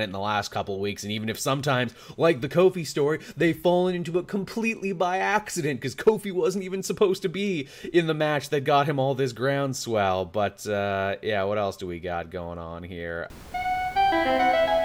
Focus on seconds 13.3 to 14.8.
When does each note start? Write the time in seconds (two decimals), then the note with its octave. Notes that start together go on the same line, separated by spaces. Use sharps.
13.54 F#5
13.96 G5
14.12 E4
14.25 C4
14.39 F#5
14.53 E5
14.67 G#5